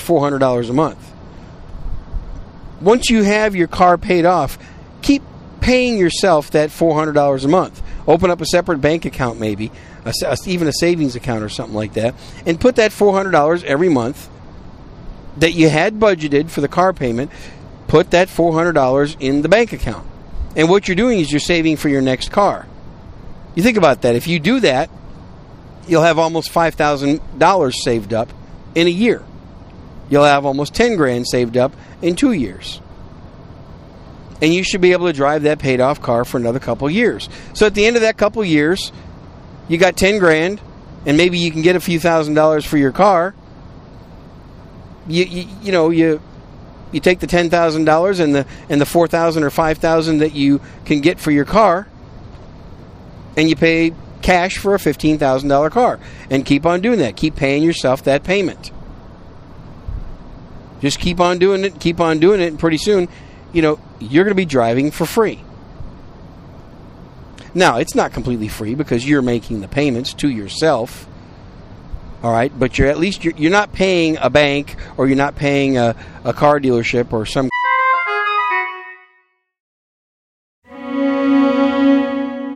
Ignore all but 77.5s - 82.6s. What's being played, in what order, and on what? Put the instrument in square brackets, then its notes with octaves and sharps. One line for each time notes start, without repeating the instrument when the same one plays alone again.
[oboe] B5
C5
C5
F5
G#4
D#6
B5
F#4
[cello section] B3 C#4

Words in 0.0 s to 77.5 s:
four hundred dollars a month. Once you have your car paid off, paying yourself that four hundred dollars a month. Open up a separate bank account, maybe a, a, even a savings account or something like that, and put that four hundred dollars every month that you had budgeted for the car payment. Put that four hundred dollars in the bank account, and what you're doing is you're saving for your next car. You think about that. If you do that, you'll have almost $5,000 saved up in a year. You'll have almost 10 grand saved up in 2 years. And you should be able to drive that paid off car for another couple years. So at the end of that couple years, you got 10 grand and maybe you can get a few thousand dollars for your car. You, you, you know, you you take the $10,000 and the and the 4,000 or 5,000 that you can get for your car and you pay cash for a $15,000 car. And keep on doing that. Keep paying yourself that payment. Just keep on doing it, keep on doing it, and pretty soon, you know, you're going to be driving for free. Now, it's not completely free because you're making the payments to yourself all right? But you're at least you're, you're not paying a bank or you're not paying a, a car dealership or some